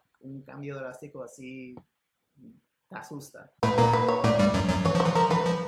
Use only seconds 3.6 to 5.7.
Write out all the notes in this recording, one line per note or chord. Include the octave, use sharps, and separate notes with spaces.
A2 A3 B4
A#2 A#3 A#4
B4
C#5
A2 A3 D5
G2 G3
F#2 F#3
F#2 F#3
E3 C#5
F3
C5
E3
F3 A#4
E3 B4
F3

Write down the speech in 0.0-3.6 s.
un cambio drástico así te asusta.